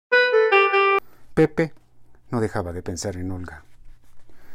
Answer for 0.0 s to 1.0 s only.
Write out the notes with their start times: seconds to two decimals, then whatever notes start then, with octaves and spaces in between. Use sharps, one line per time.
0.12 B4
0.32 A4
0.52 G4
0.72 G4